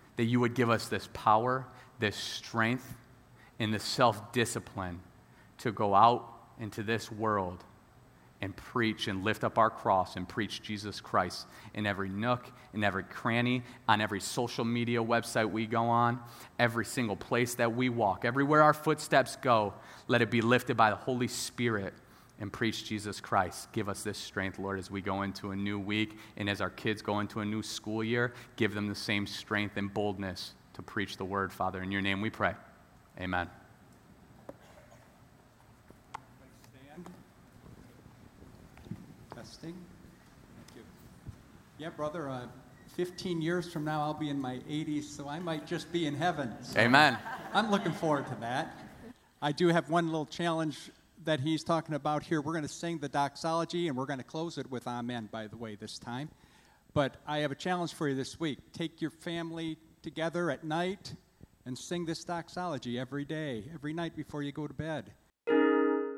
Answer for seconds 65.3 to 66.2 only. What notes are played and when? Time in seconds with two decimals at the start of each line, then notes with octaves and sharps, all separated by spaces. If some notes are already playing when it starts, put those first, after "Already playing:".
65.47 C#4 D#4 G#4 A#4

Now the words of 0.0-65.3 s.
that you would give us this power, this strength, and this self discipline to go out into this world and preach and lift up our cross and preach Jesus Christ in every nook, in every cranny, on every social media website we go on, every single place that we walk, everywhere our footsteps go, let it be lifted by the Holy Spirit and preach Jesus Christ. Give us this strength, Lord, as we go into a new week and as our kids go into a new school year. Give them the same strength and boldness to preach the word, Father. In your name we pray. Amen. Testing. Thank you. Yeah, brother, uh, 15 years from now, I'll be in my 80s, so I might just be in heaven. So Amen. I'm looking forward to that. I do have one little challenge that he's talking about here. We're going to sing the doxology, and we're going to close it with Amen, by the way, this time. But I have a challenge for you this week. Take your family together at night and sing this doxology every day, every night before you go to bed.